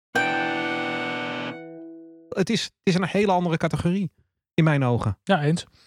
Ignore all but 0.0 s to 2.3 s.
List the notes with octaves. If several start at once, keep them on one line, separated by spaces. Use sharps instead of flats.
B2 E3 D4 F#5 G5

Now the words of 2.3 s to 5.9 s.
Het is, het is een hele andere categorie. In mijn ogen. Ja, eens.